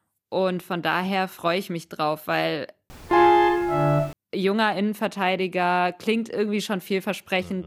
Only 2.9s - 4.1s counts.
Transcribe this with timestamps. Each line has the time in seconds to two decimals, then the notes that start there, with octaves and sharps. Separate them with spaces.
3.11 F4 G#4 G#5 A5 C6
3.69 D3 D4 E5